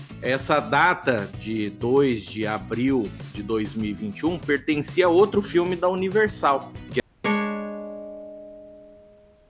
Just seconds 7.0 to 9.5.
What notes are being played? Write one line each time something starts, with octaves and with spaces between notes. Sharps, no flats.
G#3 D4 C#5